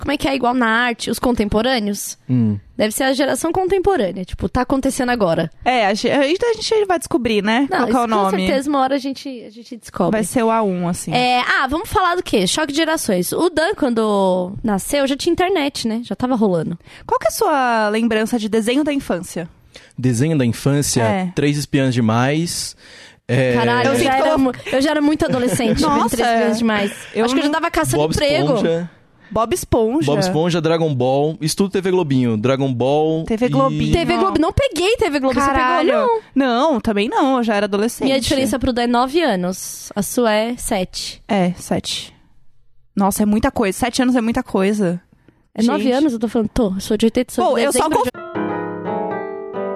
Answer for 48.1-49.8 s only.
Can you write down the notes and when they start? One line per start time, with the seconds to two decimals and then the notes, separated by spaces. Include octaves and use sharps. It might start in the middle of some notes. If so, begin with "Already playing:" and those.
48.14 F4 E5
48.35 G#2 F3 B4 G5
48.49 G#4 A#4 B4 D#5
48.85 F#3 G#3 A3
49.11 G4
49.53 G3 A3 B3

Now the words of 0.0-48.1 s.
Como é que é igual na arte? Os contemporâneos? Hum. Deve ser a geração contemporânea. Tipo, tá acontecendo agora. É, a gente, a gente vai descobrir, né? Não, qual que é o isso nome. com certeza uma hora a gente, a gente descobre. Vai ser o A1, assim. É, ah, vamos falar do quê? Choque de gerações. O Dan, quando nasceu, já tinha internet, né? Já tava rolando. Qual que é a sua lembrança de desenho da infância? Desenho da infância, É. Três Espiãs Demais. É, Caralho, eu, Eu já era, eu- já era muito adolescente, Nossa, três vezes demais. eu Acho que eu já tava caçando Bob emprego. Esponja. Bob Esponja. Bob Esponja, Dragon Ball. Isso tudo TV Globinho. Dragon Ball. TV e- Globinho. TV Globo, não peguei TV Globo, Caralho. você pegou? Não. Não, também não. Eu já era adolescente. Minha diferença pro Dan é 9 anos. A sua é 7. É, sete. Nossa, é muita coisa. Sete anos é muita coisa. É 9 Gente. anos? Eu tô falando, tô, eu sou de 80, sou Pô, de eu só dezembro de